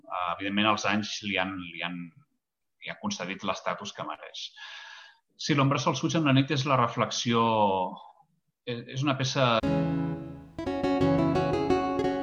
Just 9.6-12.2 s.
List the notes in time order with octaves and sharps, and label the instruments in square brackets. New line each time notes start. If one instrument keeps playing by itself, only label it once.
[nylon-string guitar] E2 C#3 E3 G#3 C#4
E4
C#4 F#4
C#4 F#4
F#2 C#3 E3 C#4 F#4
B3 E4
C#4 F#4
E4 G#4
C#4 F#4
G#4
C#4 F#4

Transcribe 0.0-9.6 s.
Uh, evidentment, els anys li han, li han, li han concedit l'estatus que mereix. Sí, l'ombra sol fuig en la nit és la reflexió és una peça